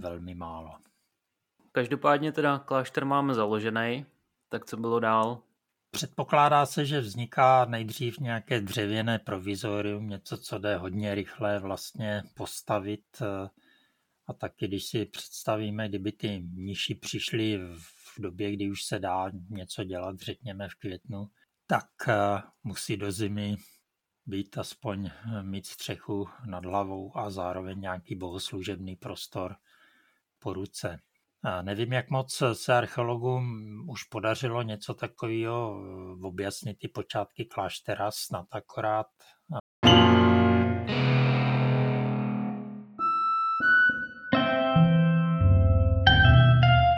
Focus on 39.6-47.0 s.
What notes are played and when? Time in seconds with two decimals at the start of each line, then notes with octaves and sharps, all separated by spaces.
39.83 F#2 A#2 F3 F7 F#7
40.89 C3 G#3 B3
43.00 E6
43.62 F#6
44.33 C4 E5 G5
44.76 E3
45.40 D1 F#2
46.07 D1 G2 C4 G5
46.25 D#2 B2 E5
46.63 F5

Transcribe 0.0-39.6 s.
velmi málo. Každopádně teda klášter máme založený, tak co bylo dál? Předpokládá se, že vzniká nejdřív nějaké dřevěné provizorium, něco, co jde hodně rychle vlastně postavit. A taky, když si představíme, kdyby ty mniši přišli v době, kdy už se dá něco dělat, řekněme v květnu, tak eh, musí do zimy být aspoň eh, mít střechu nad hlavou a zároveň nějaký bohoslužebný prostor po ruce. Nevím, jak moc se archeologům už podařilo něco takového eh, objasnit ty počátky kláštera, snad akorát